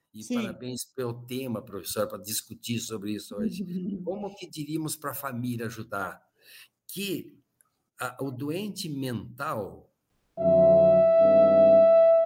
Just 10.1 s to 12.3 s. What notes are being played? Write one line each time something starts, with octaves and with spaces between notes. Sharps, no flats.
F2 D3 F#3 E5
G2 D#3 G#3 C4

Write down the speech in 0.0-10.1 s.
E Sim. parabéns pelo tema, professor, para discutir sobre isso hoje. Uhum. Como que diríamos para a família ajudar? Que a, o doente mental